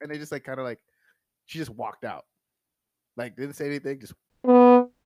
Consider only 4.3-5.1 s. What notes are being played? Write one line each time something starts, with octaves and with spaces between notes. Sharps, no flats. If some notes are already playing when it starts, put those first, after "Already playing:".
B3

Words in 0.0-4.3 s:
And they just like kind of like, she just walked out, like didn't say anything, just